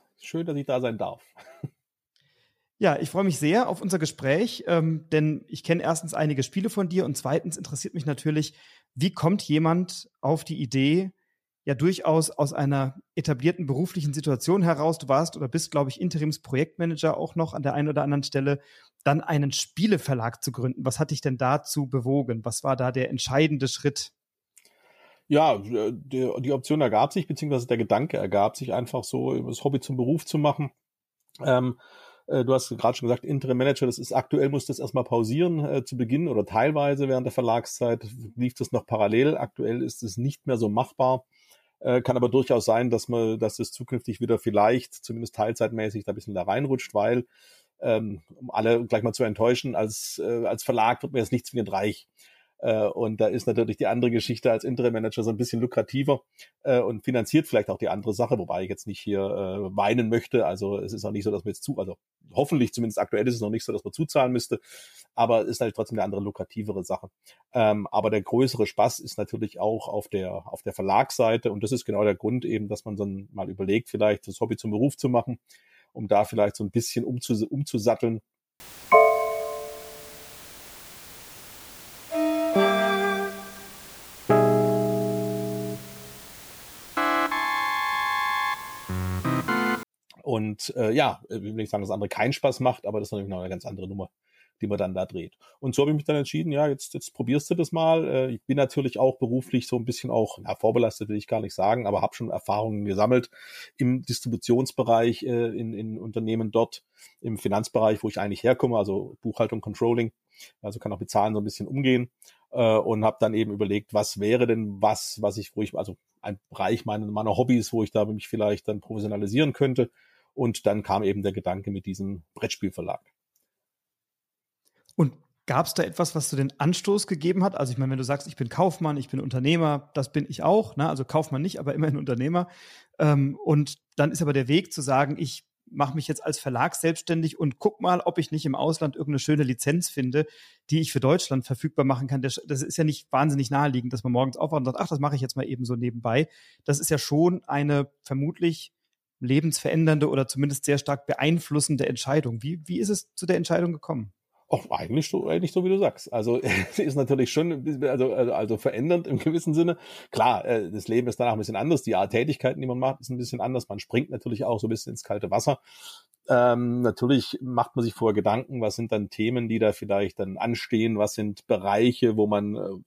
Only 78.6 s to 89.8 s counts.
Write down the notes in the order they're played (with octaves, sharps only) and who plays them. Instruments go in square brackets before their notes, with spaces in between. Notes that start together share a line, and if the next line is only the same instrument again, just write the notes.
[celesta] A4 D5 E5 F5 C6 C#7
[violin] D#4 [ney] E5
[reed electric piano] G3 [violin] A#3 D6 [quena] G4
[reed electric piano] B2 G3 D#4 G#4 E5
[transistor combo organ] D4 E4 C5 E5 F#5 G#5
G#5 A5 C6 C#6
F#2
C3 E3 D#4
A3 B3 F4 F#5 C6